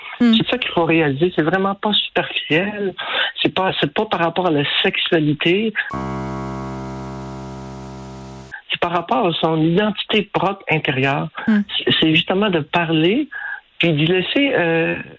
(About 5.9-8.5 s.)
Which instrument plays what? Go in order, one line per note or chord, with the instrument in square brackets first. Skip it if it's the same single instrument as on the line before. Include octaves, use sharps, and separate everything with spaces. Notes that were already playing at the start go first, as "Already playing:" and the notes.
[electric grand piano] C2 C#6